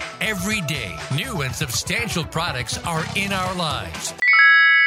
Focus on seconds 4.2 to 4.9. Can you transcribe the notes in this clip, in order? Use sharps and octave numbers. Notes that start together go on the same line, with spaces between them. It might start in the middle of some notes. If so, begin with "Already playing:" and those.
B6
C#7
E6
G#6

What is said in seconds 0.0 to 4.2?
Every day, new and substantial products are in our lives.